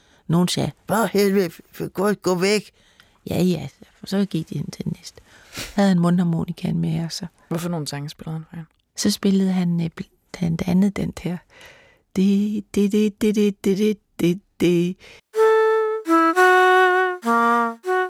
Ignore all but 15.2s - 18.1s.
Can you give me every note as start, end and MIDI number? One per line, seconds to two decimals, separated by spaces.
15.35 15.94 69
16.07 16.33 64
16.35 17.11 66
17.24 17.65 58
17.85 18.02 66